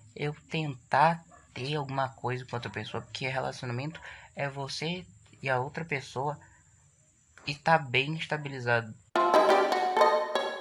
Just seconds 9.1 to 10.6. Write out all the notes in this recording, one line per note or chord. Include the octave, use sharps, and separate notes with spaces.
F3 F4 E5
G#3 D#4 E4
C#3 G4 D5
F#4
A4 B4 D#5
C#5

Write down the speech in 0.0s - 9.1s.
eu tentar ter alguma coisa com outra pessoa, porque relacionamento é você e a outra pessoa e tá bem estabilizado.